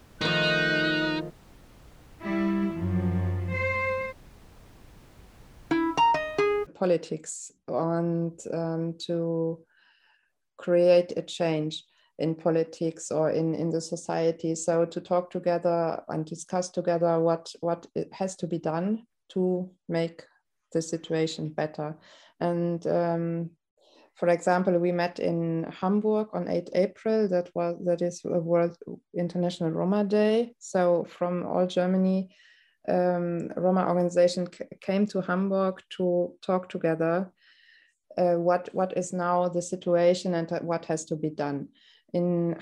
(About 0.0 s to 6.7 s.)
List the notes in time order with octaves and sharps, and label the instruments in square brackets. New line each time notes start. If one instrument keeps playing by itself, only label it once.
[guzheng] D#3 F3 [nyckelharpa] A3 D#5 [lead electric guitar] D#4 [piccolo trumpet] F#6
[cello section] G3 E4
F#2 F3
C5
[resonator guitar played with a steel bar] E4
A#5
D#5
G#4